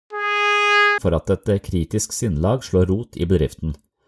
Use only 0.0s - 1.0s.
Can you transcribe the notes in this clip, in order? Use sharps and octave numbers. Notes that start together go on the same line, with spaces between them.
G#4